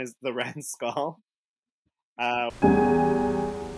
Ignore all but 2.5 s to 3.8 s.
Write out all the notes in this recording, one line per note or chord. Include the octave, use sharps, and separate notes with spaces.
E2 G3 G#5